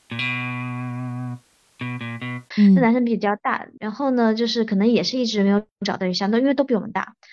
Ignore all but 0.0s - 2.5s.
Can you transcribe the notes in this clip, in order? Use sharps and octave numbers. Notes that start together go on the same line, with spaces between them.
A#2
B2
B2
A#2
B2